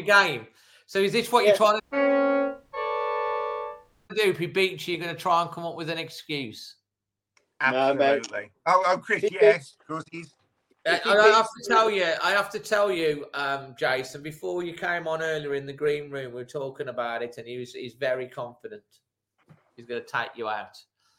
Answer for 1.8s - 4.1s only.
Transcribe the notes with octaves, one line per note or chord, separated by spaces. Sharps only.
A#3 C4 C#4
A4 B4 C#5 D5 A5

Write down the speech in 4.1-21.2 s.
to do? If he beats you, you're going to try and come up with an excuse. No. Absolutely. Oh, oh, Chris, yes, because he's Uh, I I have to tell you, I have to tell you, um, Jason. Before you came on earlier in the green room, we were talking about it, and he was he's very confident. He's going to take you out.